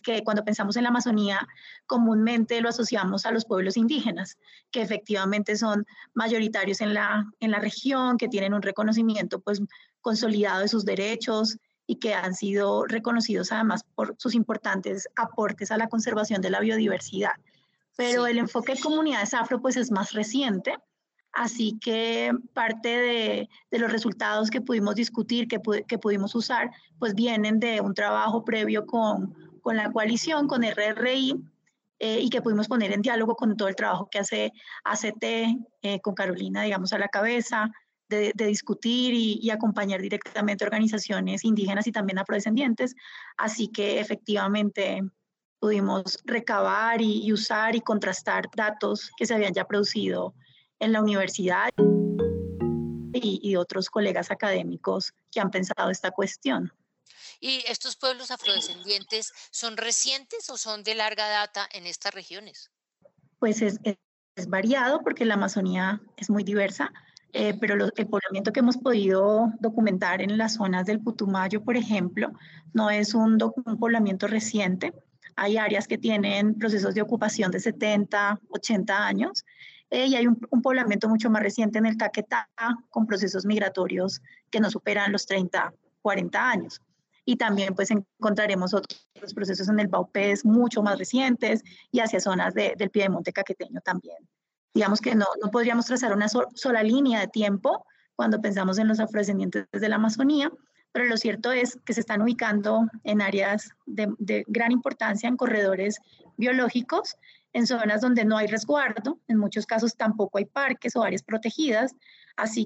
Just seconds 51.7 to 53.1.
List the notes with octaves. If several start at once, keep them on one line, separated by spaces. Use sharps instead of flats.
F3 G#3 C#4 G#4
F2 A#4
D#3 A#3 F4